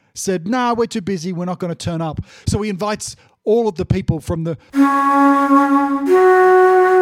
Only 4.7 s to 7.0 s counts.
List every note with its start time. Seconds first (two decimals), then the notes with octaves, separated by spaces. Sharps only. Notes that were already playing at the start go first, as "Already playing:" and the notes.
4.75 C#4
6.07 F#4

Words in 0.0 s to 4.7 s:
said, "Nah, we're too busy. We're not going to turn up." So he invites all of the people from the